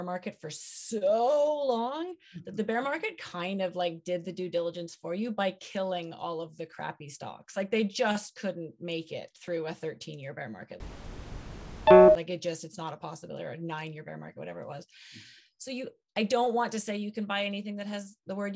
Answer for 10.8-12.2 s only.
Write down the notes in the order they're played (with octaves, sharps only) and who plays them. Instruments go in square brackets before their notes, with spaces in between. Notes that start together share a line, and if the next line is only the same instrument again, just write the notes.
[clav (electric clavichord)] F#3 A5 [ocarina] D#5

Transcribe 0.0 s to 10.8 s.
market for so long that the bear market kind of like did the due diligence for you by killing all of the crappy stocks. Like they just couldn't make it through a 13 year bear market.